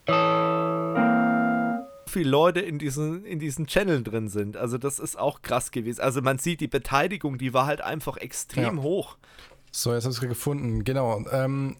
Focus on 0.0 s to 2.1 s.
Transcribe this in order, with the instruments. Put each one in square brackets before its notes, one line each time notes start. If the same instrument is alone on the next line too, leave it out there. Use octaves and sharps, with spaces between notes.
[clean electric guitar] E3 A4 [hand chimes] C#5 D#6
[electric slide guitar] A#3 C4 A#4 [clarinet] F5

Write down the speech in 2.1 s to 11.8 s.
viele Leute in diesen, in diesen Channel drin sind. Also das ist auch krass gewesen. Also man sieht, die Beteiligung, die war halt einfach extrem ja. hoch. So, jetzt habe ich es gefunden. Genau. Ähm,